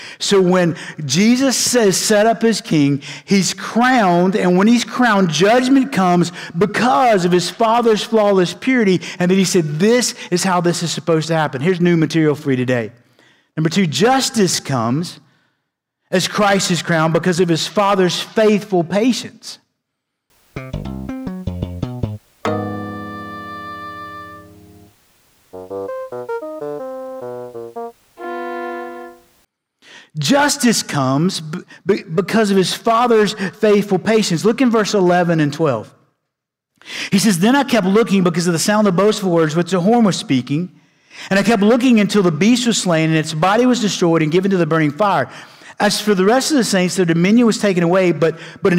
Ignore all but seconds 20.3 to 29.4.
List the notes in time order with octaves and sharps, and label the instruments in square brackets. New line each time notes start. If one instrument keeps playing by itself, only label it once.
[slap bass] C3
G1
C2
C4
F#3
F2
F2
B2
G#2
[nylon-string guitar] F2 G#2 B3 [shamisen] D#3 D#5 [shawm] D5
[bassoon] F#2
G2
C5
B2
A#4
D#4
D3
C4
B2
A#2
A#3
[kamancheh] B3 F4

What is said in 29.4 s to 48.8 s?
Justice comes because of his father's faithful patience. Look in verse 11 and 12. He says, Then I kept looking because of the sound of boastful words which the horn was speaking. And I kept looking until the beast was slain and its body was destroyed and given to the burning fire. As for the rest of the saints, their dominion was taken away, but, but an